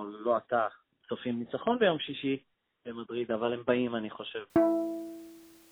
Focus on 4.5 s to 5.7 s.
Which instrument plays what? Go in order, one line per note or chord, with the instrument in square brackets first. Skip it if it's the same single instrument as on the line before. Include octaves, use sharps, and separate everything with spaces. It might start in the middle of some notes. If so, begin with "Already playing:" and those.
[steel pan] E4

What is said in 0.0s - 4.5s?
לא אתה צופים ניצחון ביום שישי במדריד, אבל הם באים, אני חושב,